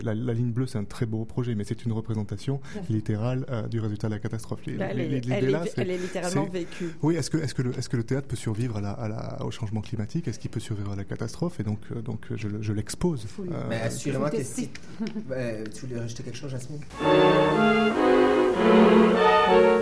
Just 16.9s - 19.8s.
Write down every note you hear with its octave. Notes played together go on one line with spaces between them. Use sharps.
D3 D#3 F#3 D#4 C#5 A5
A3 G#4 F5
C4 D#4 F#4 G#4 B4
F#3 A3 A#3 F4 G#4 B4
A4 A#4 D#5 F#5 A5
F#3 A3 A#4 C#5